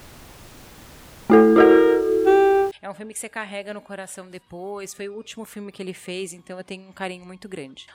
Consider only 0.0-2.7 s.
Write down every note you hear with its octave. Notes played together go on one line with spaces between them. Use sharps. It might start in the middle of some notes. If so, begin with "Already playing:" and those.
A3 E4 A4
E4 F#4 A4 A#4
G4